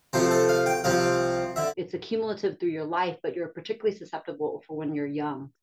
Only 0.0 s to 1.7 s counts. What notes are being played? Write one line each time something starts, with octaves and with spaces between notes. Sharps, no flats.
C3 F3 A3 C5
A4
F5
G5
C2 C3 F3 C4 F5
D3 E5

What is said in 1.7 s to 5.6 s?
it's accumulative through your life, but you're particularly susceptible for when you're young.